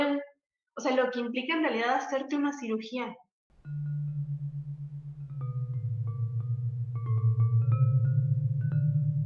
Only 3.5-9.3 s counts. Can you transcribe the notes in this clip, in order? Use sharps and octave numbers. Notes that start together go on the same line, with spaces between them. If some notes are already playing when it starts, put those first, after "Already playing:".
D3
D3
C#3
C#3
C3
B2
A2
A#2
B2
A#2
A2
A#2
A#2
C#3
C3
D3
D#3
D3
C#3